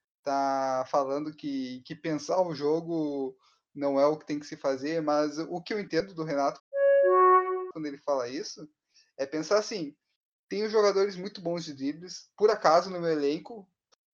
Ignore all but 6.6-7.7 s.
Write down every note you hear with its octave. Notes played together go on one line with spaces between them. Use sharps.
C#5
F#4